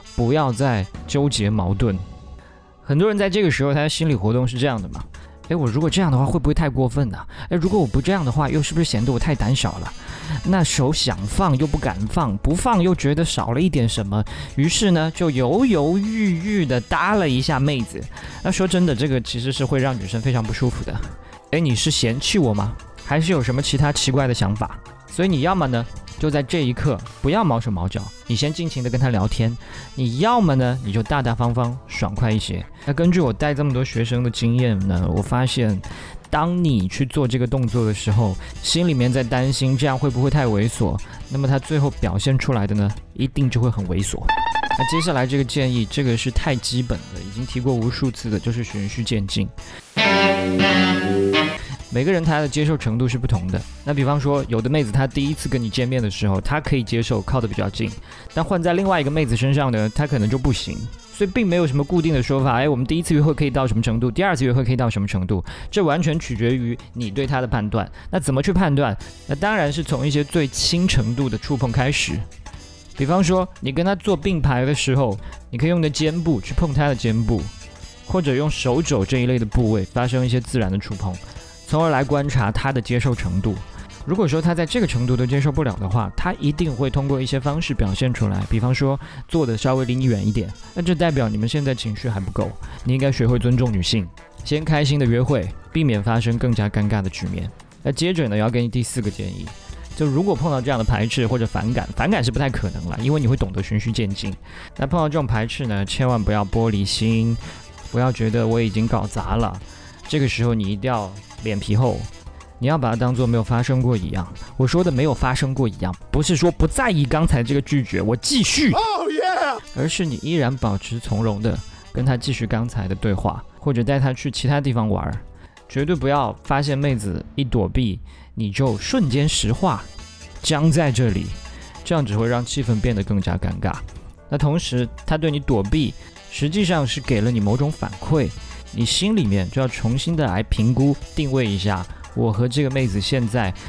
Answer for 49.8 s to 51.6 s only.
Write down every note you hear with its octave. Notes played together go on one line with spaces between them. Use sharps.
A3
F#2 G3
F#2
G3
F#2 F#3
G2
D#3